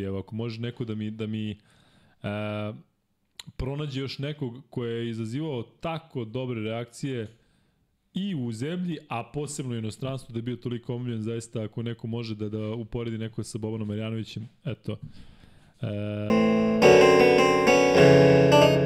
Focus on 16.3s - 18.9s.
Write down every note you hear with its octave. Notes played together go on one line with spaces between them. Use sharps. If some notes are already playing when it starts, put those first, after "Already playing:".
Already playing: A2 E3 C4
F#2 D3 B3 C#4
C4
B3
C4
B3 C#4
F2 C#3 E3
D4
D#4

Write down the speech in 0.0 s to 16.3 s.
Evo, ako može neko da mi, da mi uh, pronađe još nekog ko je izazivao tako dobre reakcije i u zemlji, a posebno u inostranstvu da je bio toliko omiljen, zaista ako neko može da, da uporedi neko sa Bobanom Marjanovićem, eto, e,